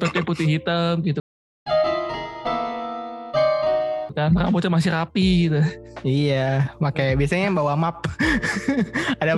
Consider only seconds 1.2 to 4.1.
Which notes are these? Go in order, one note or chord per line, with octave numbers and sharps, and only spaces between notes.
D#5 F5 F#5 G#5
E4 F4 D#5 E5
G#4 A#4
A#3 B3 E4 A4
D5 D#5 G5 G#5 C6 C#6
D#4 F#4